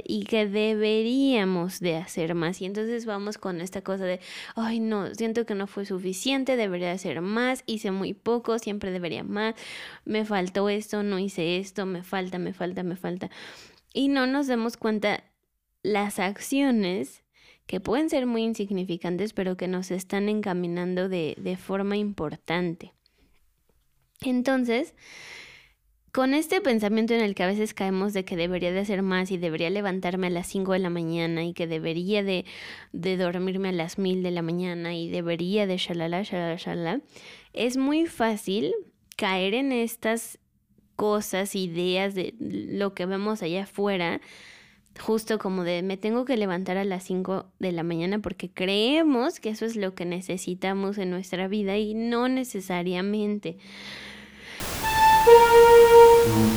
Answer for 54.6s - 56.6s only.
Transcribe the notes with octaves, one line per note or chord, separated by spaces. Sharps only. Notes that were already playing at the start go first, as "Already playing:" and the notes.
A5
A#4
A2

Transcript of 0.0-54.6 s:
y que deberíamos de hacer más. Y entonces vamos con esta cosa de, ay no, siento que no fue suficiente, debería hacer más, hice muy poco, siempre debería más, me faltó esto, no hice esto, me falta, me falta, me falta. Y no nos damos cuenta las acciones que pueden ser muy insignificantes, pero que nos están encaminando de, de forma importante. Entonces, con este pensamiento en el que a veces caemos de que debería de hacer más y debería levantarme a las 5 de la mañana y que debería de, de dormirme a las 1000 de la mañana y debería de shalala, shalala, shalala, es muy fácil caer en estas cosas, ideas de lo que vemos allá afuera, justo como de me tengo que levantar a las 5 de la mañana porque creemos que eso es lo que necesitamos en nuestra vida y no necesariamente.